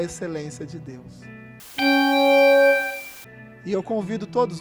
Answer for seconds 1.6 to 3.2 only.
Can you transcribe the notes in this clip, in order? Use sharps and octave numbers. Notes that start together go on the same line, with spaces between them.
C#4 G5